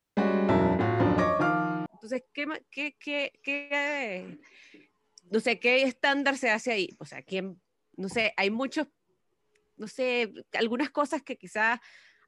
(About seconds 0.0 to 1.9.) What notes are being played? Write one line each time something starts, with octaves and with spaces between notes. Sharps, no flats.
G3 G#3 C#4 F#4
E1 B1 F#2 E4 A5
A2 F4 F#4
D#1 F#2 F3 D4
C#5 D#5 C#6 D6 A#6
D#3 F3 F5 D6 F6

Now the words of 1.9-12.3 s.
Entonces, ¿qué, qué, qué, qué no sé, qué estándar se hace ahí? O sea, ¿quién, no sé, hay muchos, no sé, algunas cosas que quizás